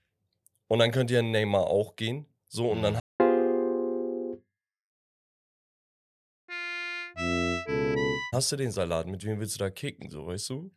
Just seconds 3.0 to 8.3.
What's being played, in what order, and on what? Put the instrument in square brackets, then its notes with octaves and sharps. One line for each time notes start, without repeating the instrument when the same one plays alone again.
[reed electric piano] B3 F4 G4 G#4 C5
[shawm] F4
[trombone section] F2 [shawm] E5
[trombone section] C#2 B2 A4 [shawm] E4
[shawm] B5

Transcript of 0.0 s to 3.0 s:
Und dann könnte ja Neymar auch gehen. So, und dann Mhm.